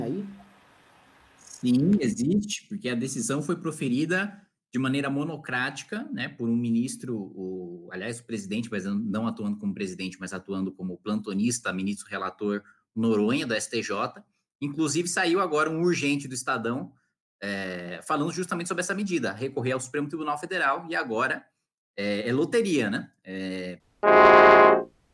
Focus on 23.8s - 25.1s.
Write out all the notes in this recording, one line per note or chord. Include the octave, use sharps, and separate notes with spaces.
A#1 G#3 E4 F#4 G4 C5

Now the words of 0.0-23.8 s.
aí? Sim, existe, porque a decisão foi proferida de maneira monocrática, né, por um ministro, o, aliás, o presidente, mas não atuando como presidente, mas atuando como plantonista, ministro relator Noronha do STJ, Inclusive, saiu agora um urgente do Estadão é, falando justamente sobre essa medida, recorrer ao Supremo Tribunal Federal e agora é, é loteria, né? É,